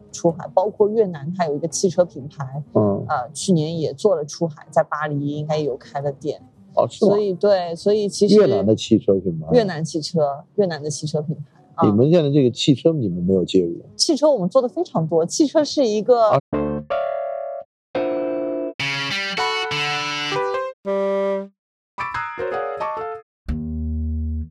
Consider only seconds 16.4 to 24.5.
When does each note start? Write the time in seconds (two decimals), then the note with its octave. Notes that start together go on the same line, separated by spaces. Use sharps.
16.53 D2 D3 A3 C5
16.90 C#5 D5 E5 F5
17.95 D4 E4 F4 A#4 C5 F#5
18.80 C#3
19.11 G3
19.38 F#4 A4 F#5 B5
19.72 D3
20.32 G4 B4
20.54 C5
20.87 G3
21.98 B5 C#6 D6 E6 A6 D7
22.14 A#5 D#6 E6 F#6 G#6 C7
22.38 F#4 A#4 C5 C#5
22.52 G#4 A#4 C#5 D5 F5 F#5
22.80 D#5 A5 C#6 D6
22.97 A4 F5
23.48 D#2